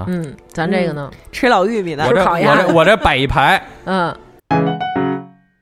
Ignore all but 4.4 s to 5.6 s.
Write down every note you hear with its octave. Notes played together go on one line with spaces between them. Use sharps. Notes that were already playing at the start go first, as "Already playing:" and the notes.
C#3 E3 G#3 G#5
F#5
F#5
C#3 F#3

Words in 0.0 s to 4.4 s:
嗯，咱这个呢？吃老玉米的我，这我这我这摆一排，嗯